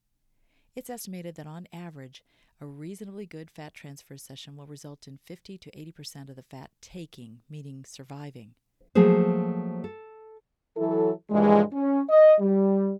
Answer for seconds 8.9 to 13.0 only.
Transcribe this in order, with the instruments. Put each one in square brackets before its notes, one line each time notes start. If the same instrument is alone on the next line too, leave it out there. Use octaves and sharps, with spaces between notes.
[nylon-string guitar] F3 F#3 A3 A#3 G#4 C5
A4
[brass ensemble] E3 F#3 E4 A4
G2 A#2 E3 F3 G#3
C#4
D#5
G3